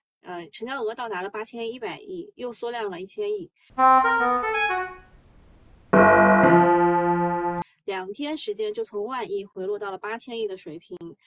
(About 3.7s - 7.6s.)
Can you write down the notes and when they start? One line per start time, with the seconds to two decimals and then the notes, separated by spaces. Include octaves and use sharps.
3.78 C4
4.04 A#4
4.20 B3
4.42 A4
4.54 G#5
4.69 F#4
5.93 G1
6.43 F3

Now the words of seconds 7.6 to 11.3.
两天时间就从万亿回落到了八千亿的水平。